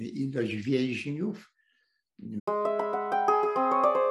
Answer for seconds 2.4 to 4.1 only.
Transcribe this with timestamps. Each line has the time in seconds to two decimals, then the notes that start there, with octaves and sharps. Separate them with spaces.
2.47 G#3
2.65 E5
2.79 B5
2.93 F#5
3.12 G5
3.28 G#4
3.43 G#4
3.56 C4
3.71 C#5
3.83 D5
3.95 C5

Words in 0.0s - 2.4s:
ilość więźniów